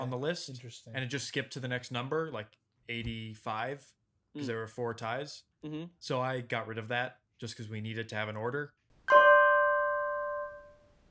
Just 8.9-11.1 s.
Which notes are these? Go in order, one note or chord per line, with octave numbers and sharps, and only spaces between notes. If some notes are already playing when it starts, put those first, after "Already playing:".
D5 C6 G6